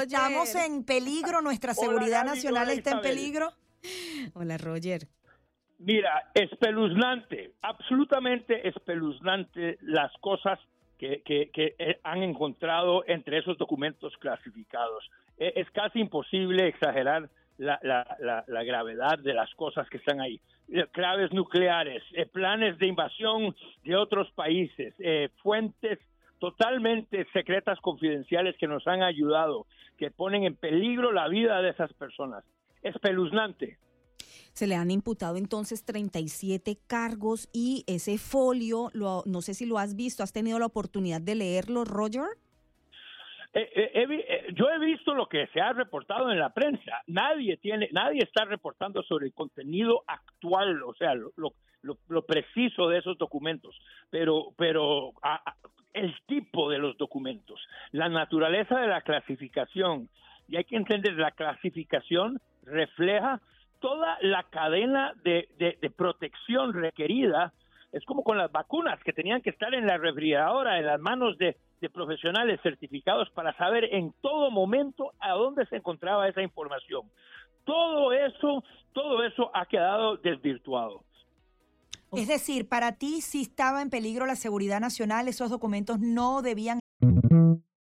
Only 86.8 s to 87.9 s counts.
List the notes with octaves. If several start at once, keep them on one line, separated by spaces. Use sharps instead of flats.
B2
F2
B2
A#2
E3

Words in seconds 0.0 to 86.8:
Estamos en peligro, nuestra seguridad nacional está en peligro. Hola, Roger. Mira, espeluznante, absolutamente espeluznante las cosas que, eh, han encontrado entre esos documentos clasificados. E, es casi imposible exagerar la, gravedad de las cosas que están ahí. Eh, claves nucleares, eh, planes de invasión de otros países, fuentes totalmente secretas, confidenciales que nos han ayudado, que ponen en peligro la vida de esas personas. Espeluznante. Se le han imputado entonces 37 cargos y ese folio, lo, no sé si lo has visto, ¿has tenido la oportunidad de leerlo, Roger? Eh, eh, eh, yo he visto lo que se ha reportado en la prensa. Nadie tiene, nadie está reportando sobre el contenido actual, o sea, lo, lo, preciso de esos documentos. Pero, pero el tipo de los documentos, la naturaleza de la clasificación, y hay que entender la clasificación refleja toda la cadena de, protección requerida. Es como con las vacunas que tenían que estar en la refrigeradora, en las manos de, profesionales certificados para saber en todo momento a dónde se encontraba esa información. Todo eso, todo eso ha quedado desvirtuado. Es decir, para ti si estaba en peligro la seguridad nacional, esos documentos no debían